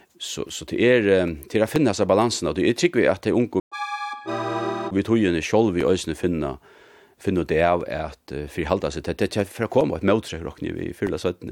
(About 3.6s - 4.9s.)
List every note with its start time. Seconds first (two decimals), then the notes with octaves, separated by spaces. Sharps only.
3.73 G#5 D6
4.27 A#2 G3 E4 G4 D#6